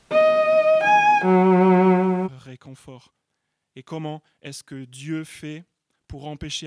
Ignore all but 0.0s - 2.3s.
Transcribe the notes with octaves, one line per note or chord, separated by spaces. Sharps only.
D#5
G#5
F#3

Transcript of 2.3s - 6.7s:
réconfort. Et comment est-ce que Dieu fait pour empêcher